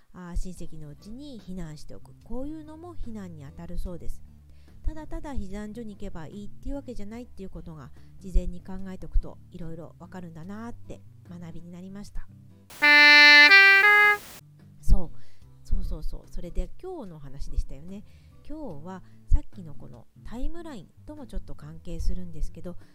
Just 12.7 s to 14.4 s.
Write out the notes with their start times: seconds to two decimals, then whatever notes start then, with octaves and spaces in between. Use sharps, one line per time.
12.83 D4
13.50 G4
13.83 G#4